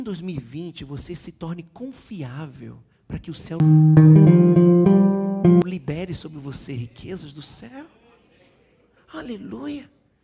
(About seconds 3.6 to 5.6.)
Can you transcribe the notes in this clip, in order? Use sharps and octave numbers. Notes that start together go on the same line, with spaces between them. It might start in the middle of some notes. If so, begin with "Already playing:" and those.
Already playing: D#3
D#3
G3
F3
F3
G3
F3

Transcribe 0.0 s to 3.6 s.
2020 você se torne confiável para que o céu